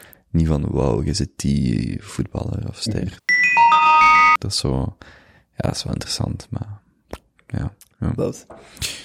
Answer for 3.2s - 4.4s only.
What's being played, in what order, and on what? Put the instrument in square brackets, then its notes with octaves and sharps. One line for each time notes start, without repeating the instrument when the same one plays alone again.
[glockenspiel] B6
D#7
A#5
D#6
A#5
C#7
B6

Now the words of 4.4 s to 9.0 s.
Dat is zo, ja, dat is wel interessant, maar, ja. ja. Dat.